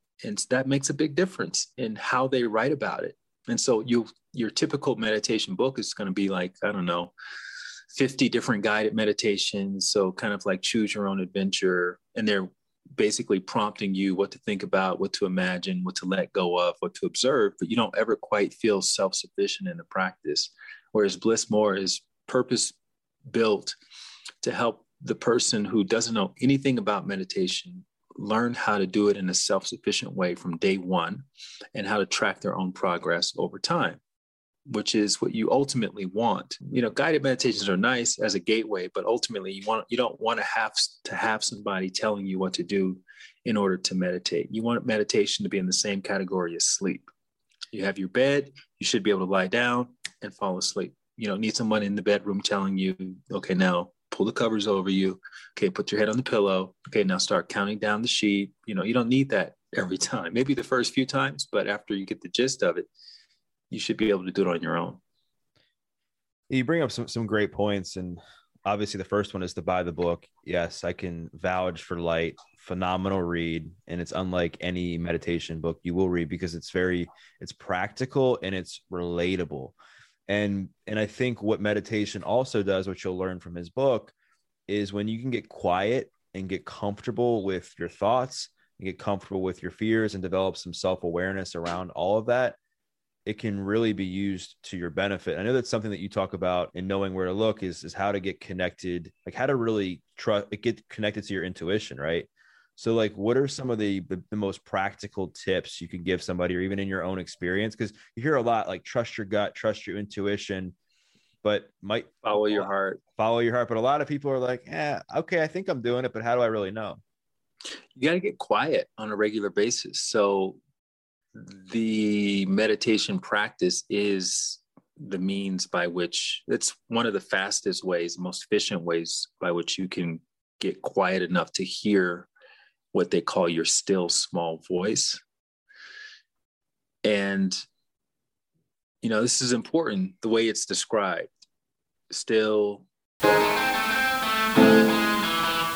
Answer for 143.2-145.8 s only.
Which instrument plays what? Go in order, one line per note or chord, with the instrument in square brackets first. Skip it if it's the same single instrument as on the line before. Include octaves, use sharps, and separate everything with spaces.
[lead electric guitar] G#3 [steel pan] D#4 G#4 C5
[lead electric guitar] A3
C4
A3
C4
A3
[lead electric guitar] G#3 [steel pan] A3 C4 E4 A4
[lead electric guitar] G#3
E3
E3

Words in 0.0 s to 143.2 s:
and that makes a big difference in how they write about it. And so you your typical meditation book is going to be like i don't know 50 different guided meditations. So kind of like choose your own adventure. And they're basically prompting you what to think about what to imagine what to let go of what to observe. But you don't ever quite feel self-sufficient in the practice. Whereas bliss more is purpose built to help the person who doesn't know anything about meditation learn how to do it in a self sufficient way from day one and how to track their own progress over time, which is what you ultimately want. You know, guided meditations are nice as a gateway, but ultimately you want you don't want to have to have somebody telling you what to do in order to meditate. You want meditation to be in the same category as sleep. You have your bed, you should be able to lie down and fall asleep. You don't need someone in the bedroom telling you, okay, now pull the covers over you. Okay, put your head on the pillow. Okay, now start counting down the sheet. You know, you don't need that every time. Maybe the first few times, but after you get the gist of it, you should be able to do it on your own. You bring up some some great points, and obviously the first one is to buy the book. Yes, I can vouch for Light. Phenomenal read, and it's unlike any meditation book you will read because it's very it's practical and it's relatable and and i think what meditation also does which you'll learn from his book is when you can get quiet and get comfortable with your thoughts and get comfortable with your fears and develop some self-awareness around all of that it can really be used to your benefit. I know that's something that you talk about in knowing where to look is is how to get connected like how to really trust get connected to your intuition right so, like, what are some of the, the, the most practical tips you can give somebody, or even in your own experience? Because you hear a lot like trust your gut, trust your intuition, but might follow your heart. Follow your heart. But a lot of people are like, yeah, okay, I think I'm doing it, but how do I really know? You got to get quiet on a regular basis. So, the meditation practice is the means by which it's one of the fastest ways, most efficient ways by which you can get quiet enough to hear what they call your still small voice. And, you know, this is important the way it's described still